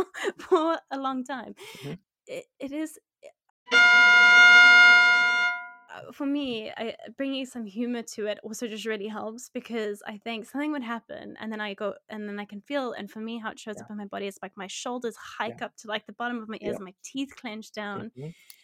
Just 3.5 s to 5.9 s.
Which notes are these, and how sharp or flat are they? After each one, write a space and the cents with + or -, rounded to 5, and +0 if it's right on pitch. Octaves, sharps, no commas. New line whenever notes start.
F5 +30 B5 +0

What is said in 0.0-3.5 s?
for a long time. Mhm. It, it is uh,